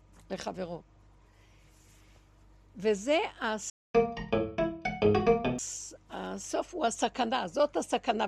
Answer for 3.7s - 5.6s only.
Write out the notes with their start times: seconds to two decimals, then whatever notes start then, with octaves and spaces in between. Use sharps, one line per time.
3.95 A#3
4.17 A#5
4.33 A2
4.58 E4
4.85 F#5
5.02 G#2
5.15 F#4
5.27 A#3
5.45 B2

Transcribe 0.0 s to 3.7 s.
לחברו. וזה,